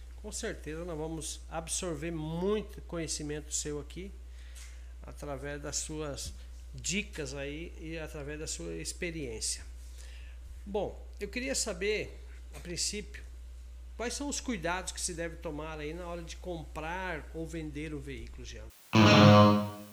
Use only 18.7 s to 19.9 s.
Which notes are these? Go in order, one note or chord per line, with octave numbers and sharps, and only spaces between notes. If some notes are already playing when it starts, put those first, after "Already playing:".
A2
G#2
G#3
D3
G#2